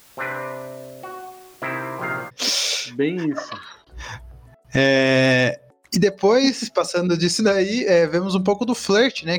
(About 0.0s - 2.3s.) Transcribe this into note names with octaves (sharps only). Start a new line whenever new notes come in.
C3 C4 D4 B4
F#4
C3 D#3 C4 E4
A#1 C3 D#3 F5